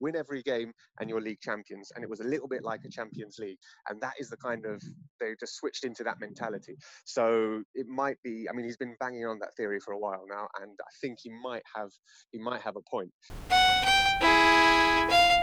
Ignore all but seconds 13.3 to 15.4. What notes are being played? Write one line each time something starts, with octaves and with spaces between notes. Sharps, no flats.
F#5
G5
E4 G#4
F5